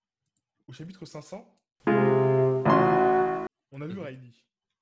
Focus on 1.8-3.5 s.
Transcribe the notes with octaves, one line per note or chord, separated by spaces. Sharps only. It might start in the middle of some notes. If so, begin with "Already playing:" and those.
C3 G#3 F4
A1 C#4 F#4 C6